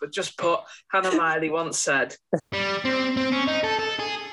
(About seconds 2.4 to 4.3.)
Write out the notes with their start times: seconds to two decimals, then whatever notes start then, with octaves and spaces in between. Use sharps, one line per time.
2.54 G3
2.85 C4
3.17 C4
3.32 C#4
3.47 D#4
3.64 A4
3.79 A4
3.99 G#4